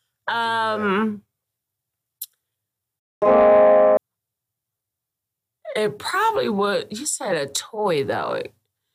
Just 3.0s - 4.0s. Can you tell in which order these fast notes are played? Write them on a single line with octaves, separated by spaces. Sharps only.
G#3 C4 A#3